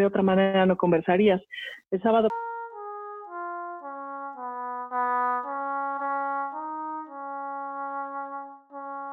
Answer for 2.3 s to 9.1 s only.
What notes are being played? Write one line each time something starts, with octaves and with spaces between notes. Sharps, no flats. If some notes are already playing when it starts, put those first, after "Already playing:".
Already playing: A#4
G#4
F4
C#4
B3
B3
C#4
C#4
D#4
C#4
C#4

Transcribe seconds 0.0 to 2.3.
de otra manera no conversarías. El sábado